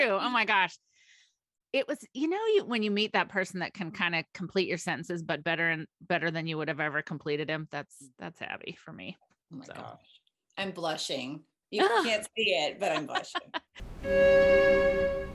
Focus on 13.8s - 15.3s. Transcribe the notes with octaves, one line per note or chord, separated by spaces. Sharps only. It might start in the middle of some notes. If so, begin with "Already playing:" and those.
G3 C#5